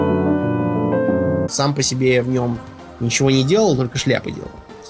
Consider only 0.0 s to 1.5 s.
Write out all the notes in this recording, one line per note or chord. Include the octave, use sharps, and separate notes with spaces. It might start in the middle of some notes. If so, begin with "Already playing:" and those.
Already playing: F#2 D3 A3 B4
F#3
D4
A#2
F3
A3
C4 C5
F#2
D#3